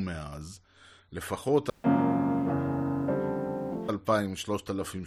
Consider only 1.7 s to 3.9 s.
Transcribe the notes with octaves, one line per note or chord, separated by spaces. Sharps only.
G#1 F#2 C#3 F3 A#3
F#1 E2 C#3
F2 D3 G3 C4
F3 A3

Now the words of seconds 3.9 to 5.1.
אלפיים, שלושת אלפים